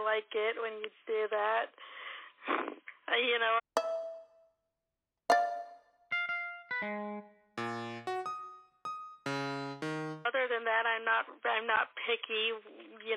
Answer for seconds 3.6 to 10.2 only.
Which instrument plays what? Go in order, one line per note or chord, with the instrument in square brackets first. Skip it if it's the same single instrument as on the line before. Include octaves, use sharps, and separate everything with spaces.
[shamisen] E5
D5 F5
[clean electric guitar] F5
F5
B4
G#3
[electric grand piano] A#2
F#4
D#6
D#6
C#3
D#3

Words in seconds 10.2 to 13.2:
other than that, I'm not I'm not picky. You